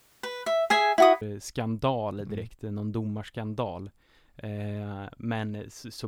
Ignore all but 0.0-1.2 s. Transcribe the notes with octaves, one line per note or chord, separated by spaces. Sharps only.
B4
E5
G#4 E5 G#5
E4 F#4 D#6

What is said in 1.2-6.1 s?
eh, skandal Mm. direkt, någon domarskandal. Eh, men så, så